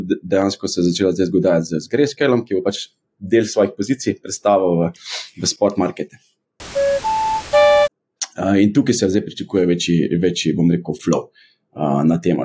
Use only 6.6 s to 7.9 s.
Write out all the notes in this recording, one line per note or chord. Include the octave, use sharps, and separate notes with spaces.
C#5
A5
D5 G#5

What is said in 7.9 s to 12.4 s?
Uh, in tukaj se zdaj pričakuje večji, večji, bom rekel, flow uh, na temo.